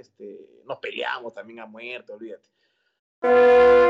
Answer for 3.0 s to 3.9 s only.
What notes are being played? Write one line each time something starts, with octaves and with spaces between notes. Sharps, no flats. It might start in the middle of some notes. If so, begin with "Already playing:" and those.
B3 F4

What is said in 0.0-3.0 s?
Este, nos peleamos también a muerte, olvídate.